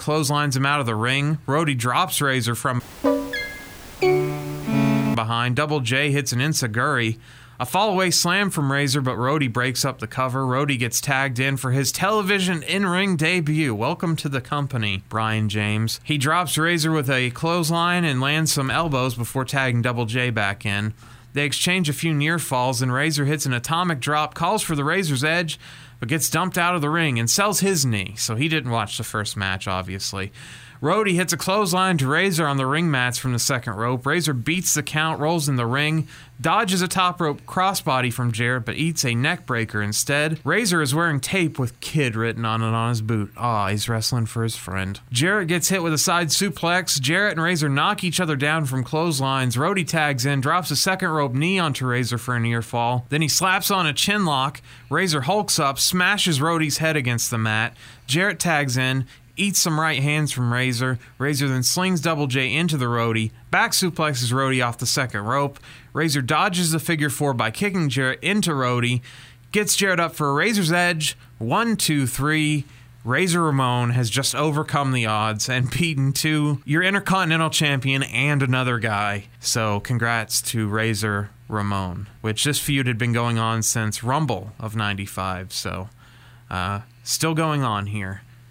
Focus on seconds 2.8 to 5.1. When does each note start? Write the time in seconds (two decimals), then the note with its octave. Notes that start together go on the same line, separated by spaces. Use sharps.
3.04 C#4 B4 D5
3.33 G#6 C7
4.02 D3 F#4 C#7 D7
4.65 C#3 A3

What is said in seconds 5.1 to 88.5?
behind. Double J hits an enzuigiri. A fallaway slam from Razor, but Roadie breaks up the cover. Roadie gets tagged in for his television in ring debut. Welcome to the company, Brian James. He drops Razor with a clothesline and lands some elbows before tagging Double J back in. They exchange a few near falls, and Razor hits an atomic drop, calls for the Razor's edge, but gets dumped out of the ring and sells his knee, so he didn't watch the first match, obviously. Roadie hits a clothesline to Razor on the ring mats from the second rope. Razor beats the count, rolls in the ring, dodges a top rope crossbody from Jarrett, but eats a neck breaker instead. Razor is wearing tape with Kid written on it on his boot. Aw, he's wrestling for his friend. Jarrett gets hit with a side suplex. Jarrett and Razor knock each other down from clotheslines. Roadie tags in, drops a second rope knee onto Razor for a near fall. Then he slaps on a chin lock. Razor hulks up, smashes Roadie's head against the mat. Jarrett tags in, eats some right hands from Razor. Razor then slings Double J into the Roadie, back suplexes Roadie off the second rope. Razor dodges the figure four by kicking Jarrett into Roadie, gets Jarrett up for a Razor's Edge. One, two, three. Razor Ramon has just overcome the odds and beaten to your Intercontinental Champion and another guy. So, congrats to Razor Ramon, which this feud had been going on since Rumble of 95. So, uh, still going on here